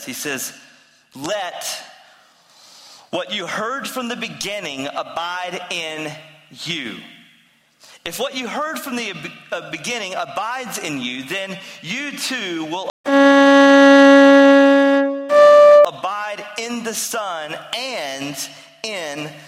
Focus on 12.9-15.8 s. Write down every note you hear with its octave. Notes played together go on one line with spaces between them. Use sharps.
C#4
D5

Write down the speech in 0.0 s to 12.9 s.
He says, Let what you heard from the beginning abide in you. If what you heard from the uh, beginning abides in you, then you too will